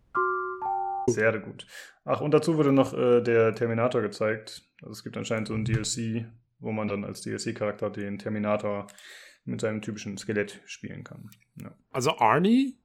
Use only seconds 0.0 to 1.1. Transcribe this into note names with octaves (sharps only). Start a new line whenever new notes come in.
F#4 C6 D6 F6
G5 A5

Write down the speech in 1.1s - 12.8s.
Sehr gut. Ach, und dazu wurde noch äh, der Terminator gezeigt. Also es gibt anscheinend so ein DLC, wo man dann als DLC-Charakter den Terminator mit seinem typischen Skelett spielen kann. Ja. Also Arnie?